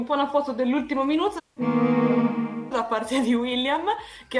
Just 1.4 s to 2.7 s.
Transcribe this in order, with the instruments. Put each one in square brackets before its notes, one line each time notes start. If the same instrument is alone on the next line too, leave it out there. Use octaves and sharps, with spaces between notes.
[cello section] D#3 G#3 A#3 [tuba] B3